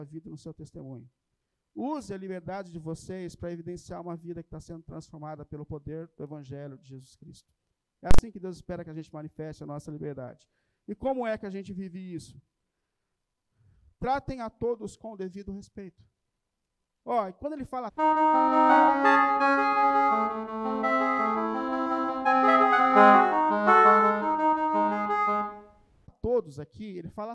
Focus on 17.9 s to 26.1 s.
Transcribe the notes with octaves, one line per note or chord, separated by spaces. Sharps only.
D#4
D#4
C4
D#4
C#4 F#5
C#4
G#4 A5
C#4
C#4 G#5
G#4
C#4
G#4
A3
A3
A3
C4
C4 E5
G#4
A3
E4
C4
E4
C4
C4
C4 G#5
G#4
E5
G#4
F#5
C4
G#3 G#4
F#4
D#4
G#3
F#4 A4
G#3
G#3
D#4
D#4
D#4
G#3
G#4
G#4
G#3